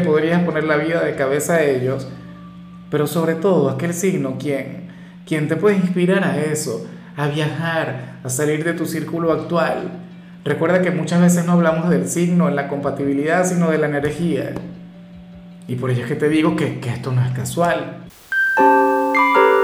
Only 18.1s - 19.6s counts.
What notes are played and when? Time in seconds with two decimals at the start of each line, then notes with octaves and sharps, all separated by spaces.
18.32 G6
18.57 C#4 G4 C5 A5
19.15 B5 D6 C7
19.35 G4 A4 B4 C#5 A#5 F6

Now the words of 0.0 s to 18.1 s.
podrías poner la vida de cabeza a ellos, pero sobre todo aquel signo quien, te puede inspirar a eso, a viajar, a salir de tu círculo actual. Recuerda que muchas veces no hablamos del signo en la compatibilidad, sino de la energía. Y por ello es que te digo que, que esto no es casual.